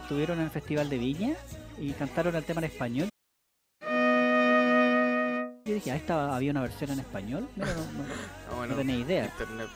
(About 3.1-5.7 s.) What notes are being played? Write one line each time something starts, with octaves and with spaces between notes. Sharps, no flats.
B3 D#5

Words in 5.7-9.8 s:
Yo dije, ah, esta, había una versión en español. Mira, no, no- bueno, no tenía idea. Internet.